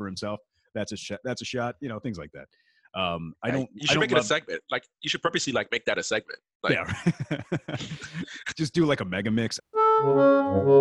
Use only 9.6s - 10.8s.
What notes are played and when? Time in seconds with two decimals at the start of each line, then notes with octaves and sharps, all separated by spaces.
9.76 A4
10.00 C#3
10.14 C#4
10.48 G2
10.61 C#3